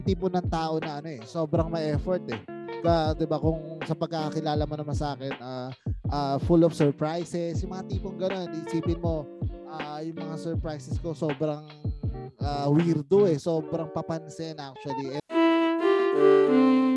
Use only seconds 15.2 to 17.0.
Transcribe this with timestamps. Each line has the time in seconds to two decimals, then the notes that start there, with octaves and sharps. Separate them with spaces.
15.32 E4
15.79 F4 G4
16.14 D3 G4
16.51 C4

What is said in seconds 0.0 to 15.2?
tipo ng tao na ano eh, sobrang may effort eh. Ka, 'di ba kung sa pagkakakilala mo naman sa akin, uh, uh, full of surprises, yung mga tipong gano'n, isipin mo uh, yung mga surprises ko sobrang uh, weirdo eh, sobrang papansin actually.